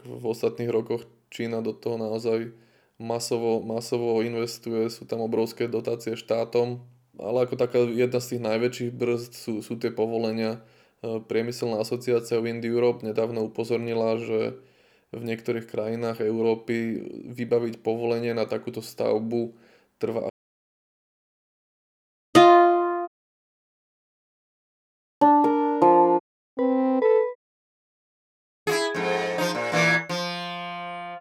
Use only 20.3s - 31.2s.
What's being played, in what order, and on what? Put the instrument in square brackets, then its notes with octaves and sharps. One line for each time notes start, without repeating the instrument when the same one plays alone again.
[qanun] F4 D#5
[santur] D4
A#4
F3
[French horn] C4 [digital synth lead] B4
[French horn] A4 [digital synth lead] B4
[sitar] E4 F#4 G#4
F2 G#2
F3 D#4
A#2
A#2 E3 A#3
F3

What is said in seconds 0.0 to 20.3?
v ostatných rokoch Čína do toho naozaj masovo, masovo investuje, sú tam obrovské dotácie štátom, ale ako taká jedna z tých najväčších brzd sú, sú tie povolenia priemyselná asociácia Wind Europe nedávno upozornila, že v niektorých krajinách Európy vybaviť povolenie na takúto stavbu trvá